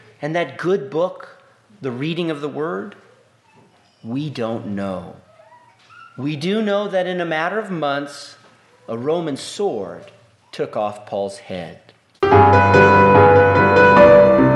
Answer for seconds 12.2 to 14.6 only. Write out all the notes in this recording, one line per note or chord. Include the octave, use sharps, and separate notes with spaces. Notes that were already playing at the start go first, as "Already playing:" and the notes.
G4
G2 G#4
B4
D3 G3 B4
B4
B4
G2 G#4
B4
D3 G3 B4
B4
C2 D5
C3